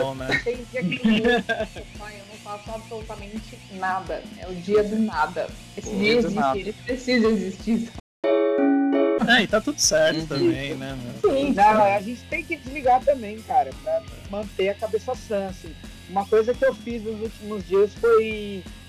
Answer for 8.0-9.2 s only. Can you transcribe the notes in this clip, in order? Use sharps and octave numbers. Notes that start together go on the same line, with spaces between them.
E4 G#4 C#5 E5
C#4
E4 G#4 C#5 E5